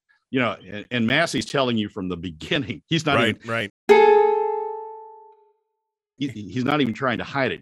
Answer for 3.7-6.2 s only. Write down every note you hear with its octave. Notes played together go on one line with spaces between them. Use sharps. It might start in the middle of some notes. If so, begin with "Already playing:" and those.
G#4 A4